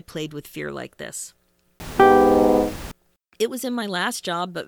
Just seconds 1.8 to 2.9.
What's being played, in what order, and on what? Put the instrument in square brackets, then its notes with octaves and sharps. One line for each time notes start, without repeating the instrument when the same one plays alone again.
[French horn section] G#2 B3 [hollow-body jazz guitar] G4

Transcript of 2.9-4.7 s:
It was in my last job, but